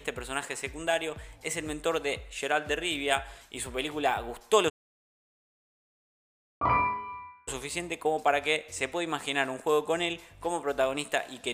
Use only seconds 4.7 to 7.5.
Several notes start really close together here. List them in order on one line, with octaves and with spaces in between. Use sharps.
D6 B5 D7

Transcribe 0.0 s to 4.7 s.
este personaje secundario es el mentor de Geralt de Rivia, y su película gustó lo